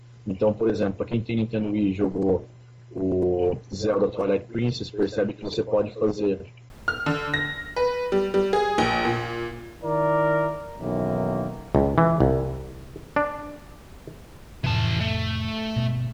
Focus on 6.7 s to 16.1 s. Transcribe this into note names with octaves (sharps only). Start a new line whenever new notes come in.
F6
D3
A#6
B4
G3
G3
G#4
A#1
A#2
D#3 E4 A#4 D5
B1 F#2 D#3 E3 A#3
C#2
E3
C2
D4
F2 A2 C3 E3 A5
A3
G1 B2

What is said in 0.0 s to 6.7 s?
Então, por exemplo, para quem tem Nintendo Wii e jogou o Zelda Twilight Princess, percebe que você pode fazer